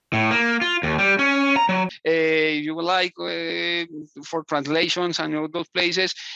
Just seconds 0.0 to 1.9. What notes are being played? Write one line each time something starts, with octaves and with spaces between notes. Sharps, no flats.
A2
A#3
F4
D#2
G3
C#4
A#5
F#3